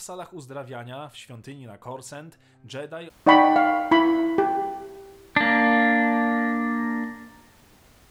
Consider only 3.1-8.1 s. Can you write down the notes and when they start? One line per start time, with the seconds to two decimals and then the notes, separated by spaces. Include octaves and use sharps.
3.26 D#4 D5 F#5 G5 B5 C#6
3.56 F5
3.91 E4 B5
4.38 G4
5.36 A#3 D4